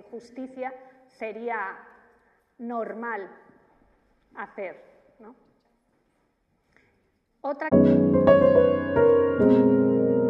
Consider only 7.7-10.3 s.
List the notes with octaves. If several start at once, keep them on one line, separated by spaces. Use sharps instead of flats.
F#2 D#3 G#3 B3 C#5
C5
C#5
C5
B4
A#4
B2 G#3 C4